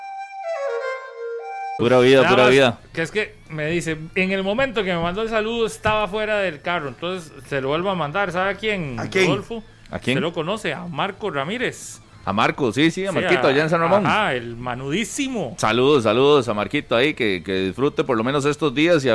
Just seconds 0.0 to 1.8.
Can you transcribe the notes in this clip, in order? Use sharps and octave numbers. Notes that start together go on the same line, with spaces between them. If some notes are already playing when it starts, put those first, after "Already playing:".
Already playing: G5
E5
C#5
A#4
C5
A#4
G5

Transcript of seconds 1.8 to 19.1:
Pura vida, pura vida. Que es que me dice, en el momento que me mandó el saludo estaba fuera del carro, entonces se lo vuelvo a mandar. ¿Sabe a quién? ¿A quién? Rodolfo. ¿A quién? Se lo conoce, a Marco Ramírez. A Marco, sí, sí, a Marquito allá en San Ramón. Ah, el manudísimo. Saludos, saludos a Marquito ahí, que, que, disfrute por lo menos estos días y a